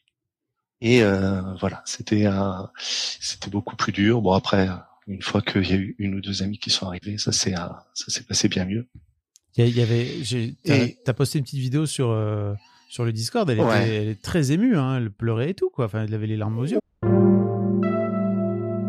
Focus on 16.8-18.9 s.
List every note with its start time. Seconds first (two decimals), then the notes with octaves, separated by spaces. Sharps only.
17.02 A2 G3 F4
17.83 E5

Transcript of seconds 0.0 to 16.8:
Et euh, voilà, c'était un, c'était beaucoup plus dur. Bon après, une fois qu'il y a eu une ou deux amis qui sont arrivés, ça s'est, euh, ça s'est passé bien mieux. Il y, avait, t'as posté une petite vidéo sur, euh, sur le Discord. Elle, Ouais. était, elle est très émue, hein. Elle pleurait et tout, quoi. Enfin, elle avait les larmes aux yeux.